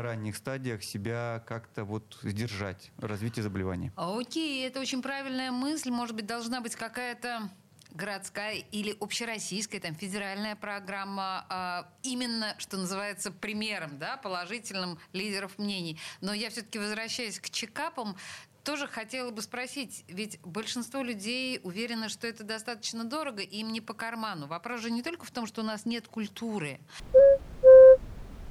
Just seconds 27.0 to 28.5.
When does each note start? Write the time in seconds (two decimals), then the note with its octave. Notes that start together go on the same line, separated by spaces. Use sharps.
27.14 C5
27.19 C#5
27.64 C5